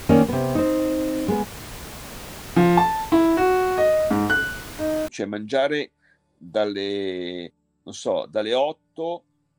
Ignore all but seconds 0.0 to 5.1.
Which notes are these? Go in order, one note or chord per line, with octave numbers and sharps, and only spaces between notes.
D#3 A#3 C#4 D5
C3 B3
C4 D#4
G#3 B3
F3
A5
E4
F#4
D#5
G#2
F#6
D#4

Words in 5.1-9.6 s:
cioè mangiare dalle, non so, dalle 8